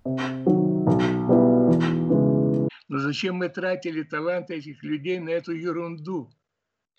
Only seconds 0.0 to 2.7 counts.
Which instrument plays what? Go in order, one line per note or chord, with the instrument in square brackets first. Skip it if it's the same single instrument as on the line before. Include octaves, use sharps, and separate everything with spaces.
[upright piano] C3
D#3 F#3
B1
B2 G3 B3 E4
E2
C#3 E3 G#3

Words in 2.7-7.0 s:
Но зачем мы тратили таланты этих людей на эту ерунду?